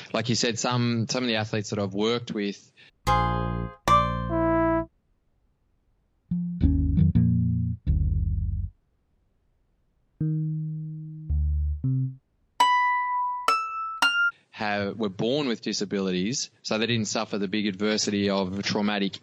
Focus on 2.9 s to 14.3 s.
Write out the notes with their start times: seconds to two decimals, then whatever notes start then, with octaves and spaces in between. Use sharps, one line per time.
3.07 A#1 G#4 C5 F5
3.88 A#1 C5 D5
4.31 E4
6.31 F3
6.61 G1 D#2 C4 C#4
6.97 F2 D#3 F#3
7.15 F2 A#2 F3 A#3
7.87 F#1 D2
10.21 D#3
11.30 D2
11.84 C3
12.60 B5
13.48 E6
14.02 F6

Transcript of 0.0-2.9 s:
Like you said, some some of the athletes that I've worked with